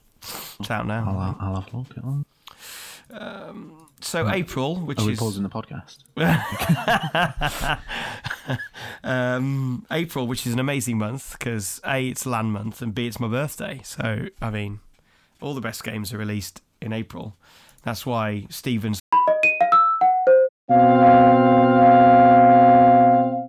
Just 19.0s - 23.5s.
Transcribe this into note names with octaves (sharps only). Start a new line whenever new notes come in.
B5
D#5
D#7
F5
E6
F#5
C5
B2 C4 F5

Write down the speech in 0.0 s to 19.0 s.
It's out now. I'll, I'll, I'll have a look. At that. So April, which Are we is pausing the podcast? um, April, which is an amazing month because a it's LAN Month and b it's my birthday. So I mean, all the best games are released in April. That's why Stephen's